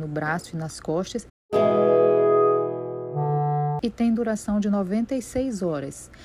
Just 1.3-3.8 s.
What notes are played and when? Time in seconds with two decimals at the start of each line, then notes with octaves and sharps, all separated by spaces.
1.53 B2 E3 G#3 G#4
3.12 D3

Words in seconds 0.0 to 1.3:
no braço e nas costas